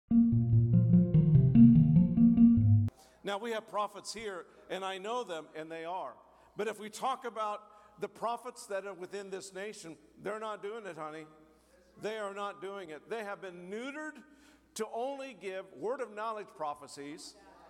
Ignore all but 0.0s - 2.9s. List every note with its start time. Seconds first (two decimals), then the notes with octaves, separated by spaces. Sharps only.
0.11 A#3
0.32 A#2
0.53 A#2
0.73 F3
0.93 F3
1.14 D#3
1.35 C3
1.55 A#3
1.75 D#3
1.96 F3
2.17 A#3
2.37 A#3
2.57 G#2